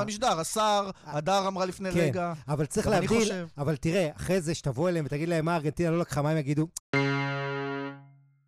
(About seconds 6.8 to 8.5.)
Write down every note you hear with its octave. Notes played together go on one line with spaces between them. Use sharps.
C#3 C7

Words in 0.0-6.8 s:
במשדר, השר, הדר אמרה לפני כן, רגע. אבל צריך להבדיל. אבל תראה, אחרי זה שתבוא אליהם ותגיד להם מה ארגנטינה לא לקחה, מה הם יגידו?